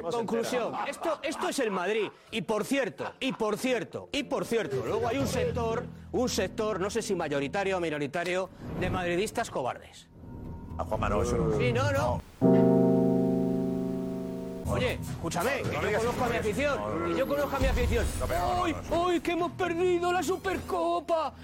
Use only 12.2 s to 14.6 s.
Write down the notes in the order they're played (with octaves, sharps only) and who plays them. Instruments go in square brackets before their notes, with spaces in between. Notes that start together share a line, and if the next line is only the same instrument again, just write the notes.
[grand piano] C3 F#3 A#3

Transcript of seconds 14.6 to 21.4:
Oye, escúchame, que yo conozco a mi afición. Que yo conozco a mi afición. ¡Hoy, hoy que hemos perdido la Supercopa!